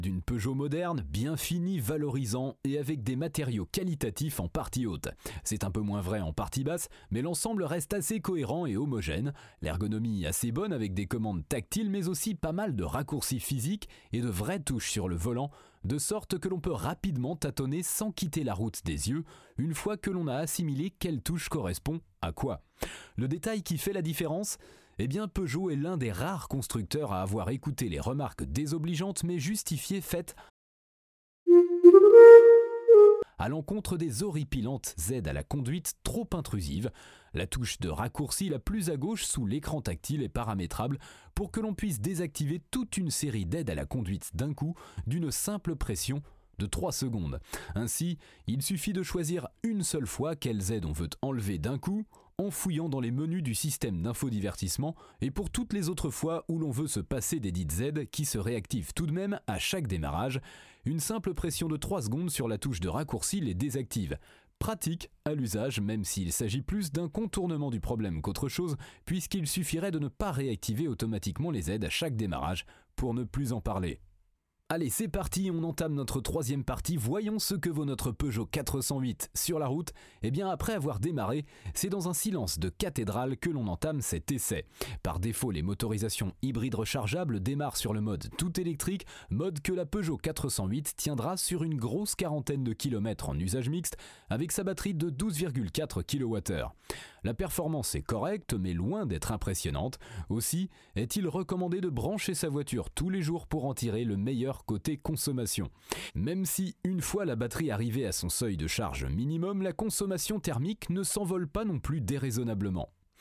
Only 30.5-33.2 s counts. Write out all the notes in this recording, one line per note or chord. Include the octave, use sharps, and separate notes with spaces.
F4
F4
G4
G#4
A#4
A#4
G#4